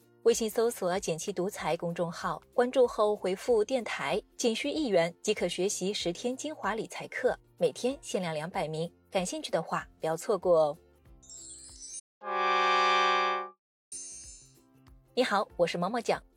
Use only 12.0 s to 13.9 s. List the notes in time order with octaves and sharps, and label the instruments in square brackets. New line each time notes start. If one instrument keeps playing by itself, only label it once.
[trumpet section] G3 F#4 C5 G#5 D6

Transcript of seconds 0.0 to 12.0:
微信搜索“简七独裁公众号，关注后回复“电台”，仅需一元即可学习十天精华理财课，每天限量两百名。感兴趣的话，不要错过哦。